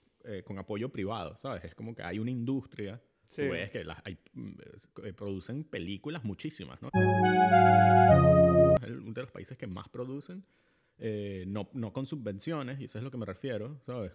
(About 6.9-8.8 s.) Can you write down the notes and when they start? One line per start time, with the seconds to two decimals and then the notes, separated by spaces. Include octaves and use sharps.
6.93 G#2 F#3 G#5
7.22 F#5
7.51 F5
8.08 F2 C#3 F3 D#5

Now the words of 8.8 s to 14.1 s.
Es uno de los países que más producen, eh, no, no, con subvenciones, y eso es lo que me refiero, ¿sabes?